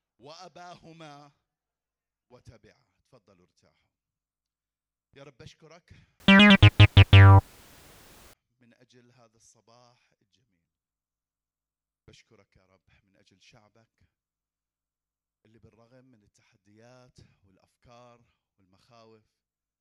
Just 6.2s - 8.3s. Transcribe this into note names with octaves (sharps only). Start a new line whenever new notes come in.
G3
G#3
G3
G#2
G#2
G2
G2